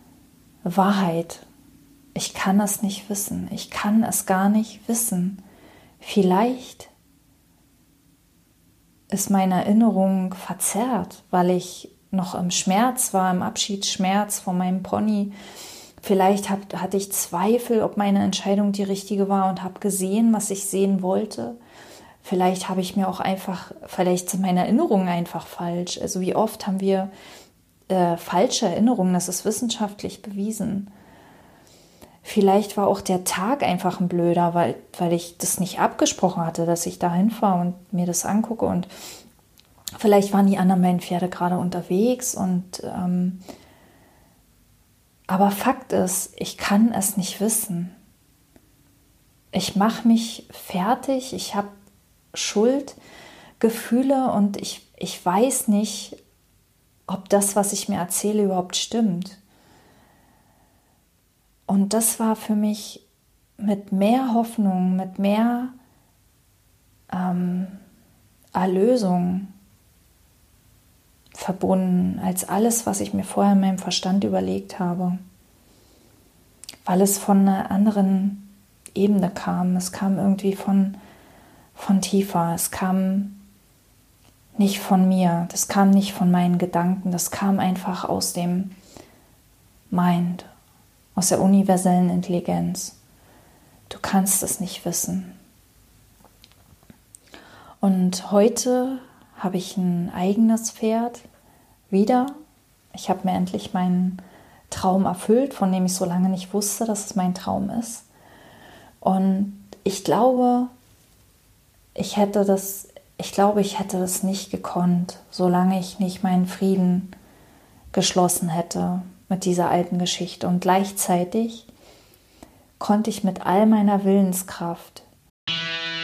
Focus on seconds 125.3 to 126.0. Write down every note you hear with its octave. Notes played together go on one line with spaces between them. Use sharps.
E3